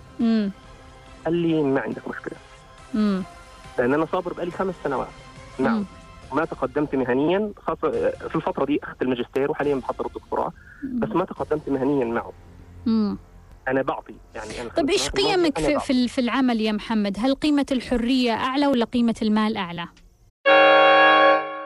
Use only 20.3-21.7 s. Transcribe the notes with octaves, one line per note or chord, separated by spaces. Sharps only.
G#2 D#3 C#5